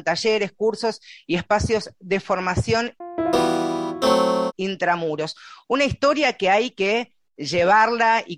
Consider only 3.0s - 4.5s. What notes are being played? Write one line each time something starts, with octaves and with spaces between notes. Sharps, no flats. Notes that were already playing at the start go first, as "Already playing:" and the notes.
Already playing: F4
E4
F4
E3 G3 B3 F#4
F#3 A3 C4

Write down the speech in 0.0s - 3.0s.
talleres, cursos y espacios de formación